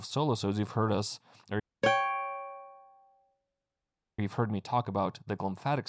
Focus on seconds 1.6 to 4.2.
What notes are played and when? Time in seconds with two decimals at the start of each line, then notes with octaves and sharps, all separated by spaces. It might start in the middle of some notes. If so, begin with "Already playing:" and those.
1.83 C#5 G5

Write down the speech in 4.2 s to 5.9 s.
you've heard me talk about the glymphatic